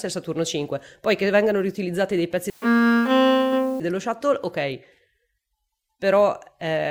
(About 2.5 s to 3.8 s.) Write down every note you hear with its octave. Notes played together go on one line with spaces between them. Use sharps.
A#3
C4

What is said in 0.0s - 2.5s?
e Saturno 5. Poi che vengano riutilizzati dei pezzi